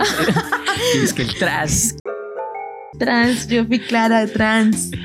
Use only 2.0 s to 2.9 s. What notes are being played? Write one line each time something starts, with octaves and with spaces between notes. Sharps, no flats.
G#4 A4 B4 C#5 E5
A#4 C5 E5 A5
G5 G#5